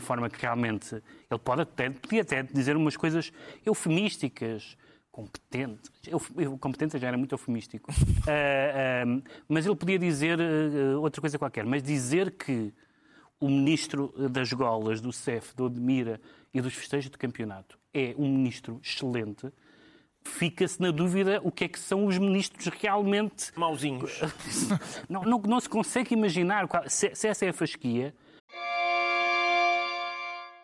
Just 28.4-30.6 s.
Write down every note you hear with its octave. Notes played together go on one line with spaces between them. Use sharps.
F4 C#5 F5 D6 C7